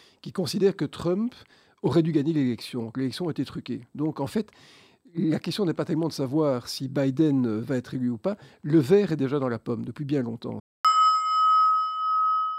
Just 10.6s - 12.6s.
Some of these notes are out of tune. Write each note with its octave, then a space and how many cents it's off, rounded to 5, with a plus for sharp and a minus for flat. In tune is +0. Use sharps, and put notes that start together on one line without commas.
D#6 +40